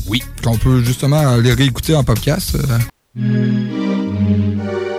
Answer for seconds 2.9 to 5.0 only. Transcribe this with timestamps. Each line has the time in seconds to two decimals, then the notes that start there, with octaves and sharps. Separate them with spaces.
3.14 B2 G#3 G#6
3.66 G3 C4 D#4 A#4 B5 D6
4.05 G2 G#3
4.54 F#4 G4 A#4 D5 F#5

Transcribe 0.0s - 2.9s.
Oui. Qu'on peut justement les réécouter en podcast